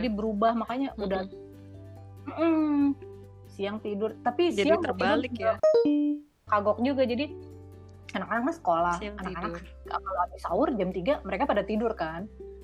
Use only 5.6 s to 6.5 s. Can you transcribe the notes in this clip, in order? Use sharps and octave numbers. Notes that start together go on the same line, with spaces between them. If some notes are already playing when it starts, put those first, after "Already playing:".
D#5
A#4
D4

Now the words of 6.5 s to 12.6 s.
kagok juga jadi anak-anak sekolah anak-anak kalau habis sahur jam 3 mereka pada tidur kan